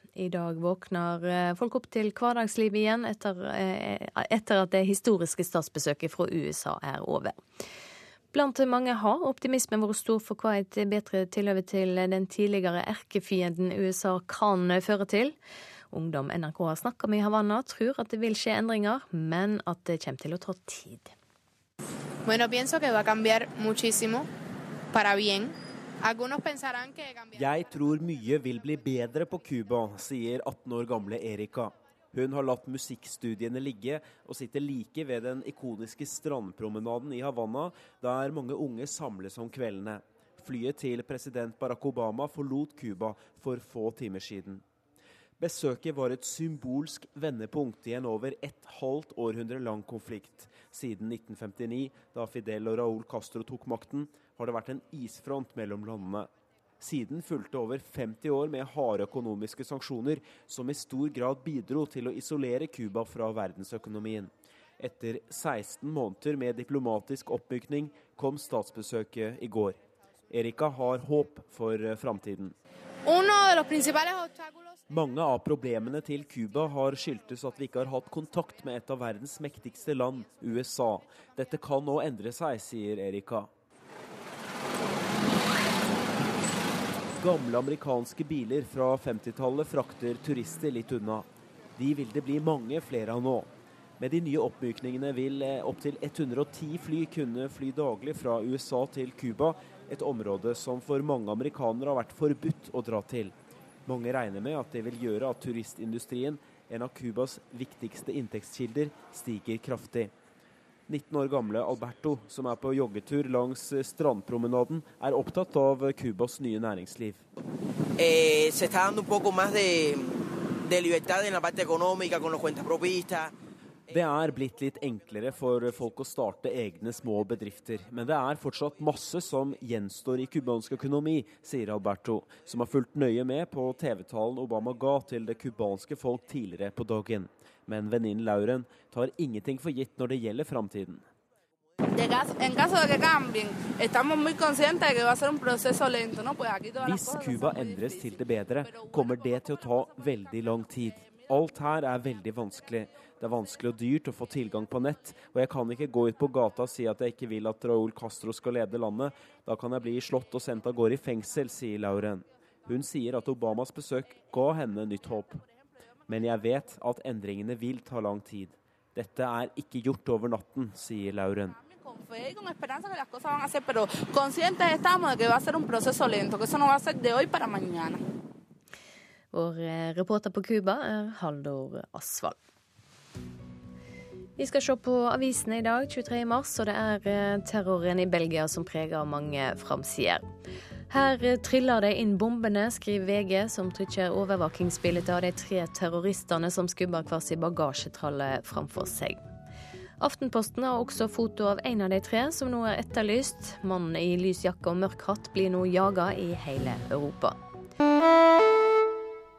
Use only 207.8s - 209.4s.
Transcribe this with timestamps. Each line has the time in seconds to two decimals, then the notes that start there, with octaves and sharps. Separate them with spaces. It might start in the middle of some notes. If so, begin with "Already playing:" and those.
Already playing: D4
208.02 E4
208.39 A4